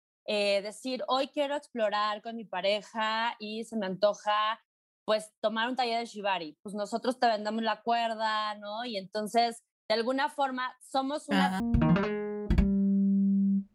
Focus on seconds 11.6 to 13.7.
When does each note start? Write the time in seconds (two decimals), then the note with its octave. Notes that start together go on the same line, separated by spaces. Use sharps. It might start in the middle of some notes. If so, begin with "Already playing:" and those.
Already playing: A#3
11.74 D3
11.81 D#3
11.89 F3
11.96 G3
12.03 G#3
12.50 F3
12.58 G3